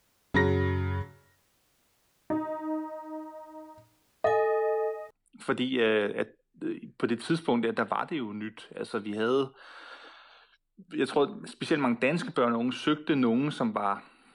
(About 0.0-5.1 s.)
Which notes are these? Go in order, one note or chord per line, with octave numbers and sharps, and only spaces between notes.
F#2 C#3 F#3 A#6
D#4
A4 D#5 G#5